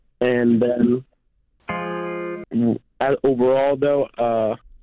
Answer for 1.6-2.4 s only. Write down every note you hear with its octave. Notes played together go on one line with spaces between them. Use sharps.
F3 G#3 F4